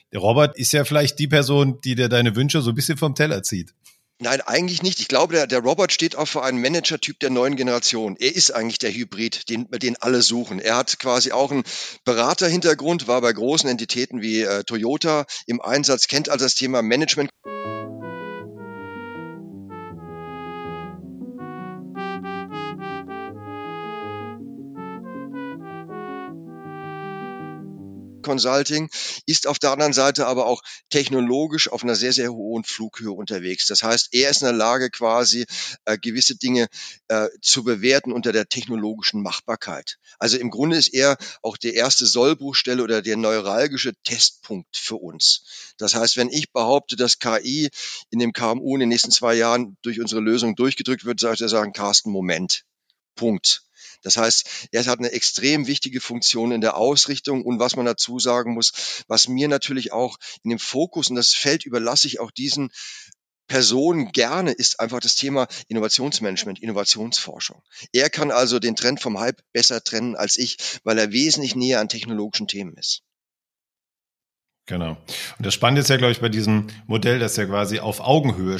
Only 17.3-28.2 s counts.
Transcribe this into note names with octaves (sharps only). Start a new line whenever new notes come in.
G#3 C#5
A2
C4
F3 B4
G#3
A2
G3 A#4
G2
B3
E3
G3
G2
F3 A4
E2
G#4
E2
C3
F3
E2
F#3
C3
B3
D#3 F#4
F#3
C3
F#3 G4
F#2
G4
F#2
D#3 G#4
F#3
G4
F#2
A3 G4
G#2
G#4
D4
E3
A3
G#2
A#3
C#3
C#3
F#3 A4
A#3
C5
C#3
C#4 B4
E3
G4
E3
G#3 F#4
C#4
E3
B3 G4
D#3
D#3
G3
B3
D#3
G3
G2
B3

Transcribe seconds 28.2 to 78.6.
Consulting, ist auf der anderen Seite aber auch technologisch auf einer sehr, sehr hohen Flughöhe unterwegs. Das heißt, er ist in der Lage, quasi äh, gewisse Dinge äh, zu bewerten unter der technologischen Machbarkeit. Also im Grunde ist er auch der erste Sollbruchstelle oder der neuralgische Testpunkt für uns. Das heißt, wenn ich behaupte, dass KI in dem KMU in den nächsten zwei Jahren durch unsere Lösung durchgedrückt wird, sollte er sagen, Carsten, Moment. Punkt. Das heißt, er hat eine extrem wichtige Funktion in der Ausrichtung und was man dazu sagen muss, was mir natürlich auch in dem Fokus und das Feld überlasse ich auch diesen Personen gerne, ist einfach das Thema Innovationsmanagement, Innovationsforschung. Er kann also den Trend vom Hype besser trennen als ich, weil er wesentlich näher an technologischen Themen ist. Genau. Und das Spannende ist ja, glaube ich, bei diesem Modell, dass er quasi auf Augenhöhe